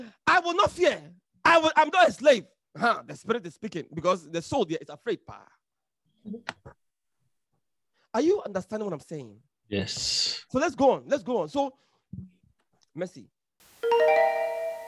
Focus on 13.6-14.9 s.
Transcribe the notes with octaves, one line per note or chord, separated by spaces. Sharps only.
A#4
A#5
D#5
G5
E5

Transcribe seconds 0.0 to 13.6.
I will not fear. I will, I'm not a slave. Huh, the spirit is speaking because the soul is afraid. Pa. Are you understanding what I'm saying? Yes. So let's go on. Let's go on. So, Mercy,